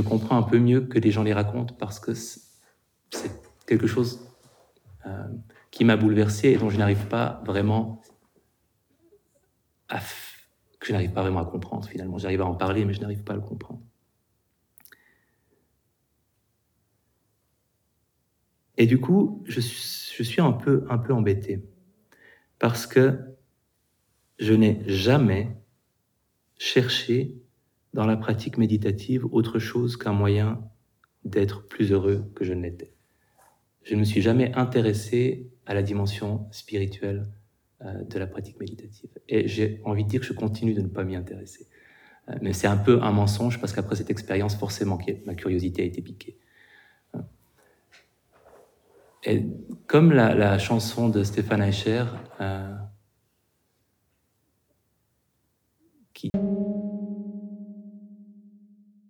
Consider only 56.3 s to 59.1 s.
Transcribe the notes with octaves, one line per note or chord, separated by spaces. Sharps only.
G3 G#3